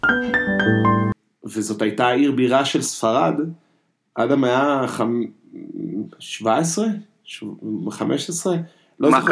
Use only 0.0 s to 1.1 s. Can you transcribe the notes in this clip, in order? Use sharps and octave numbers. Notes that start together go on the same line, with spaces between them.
F6
B3 G6
B3
A6
G3
G6
A2
G3 C6